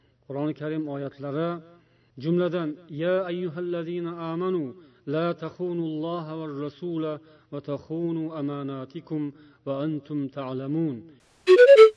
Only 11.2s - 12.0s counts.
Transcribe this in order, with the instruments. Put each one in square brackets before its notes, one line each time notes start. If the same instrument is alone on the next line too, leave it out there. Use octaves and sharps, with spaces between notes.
[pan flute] F#4
B4
C#5
A4